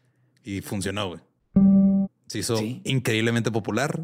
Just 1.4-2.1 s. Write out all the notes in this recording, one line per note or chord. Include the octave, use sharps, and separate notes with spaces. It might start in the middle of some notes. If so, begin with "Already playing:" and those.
G3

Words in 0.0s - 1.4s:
Y funcionó, güey.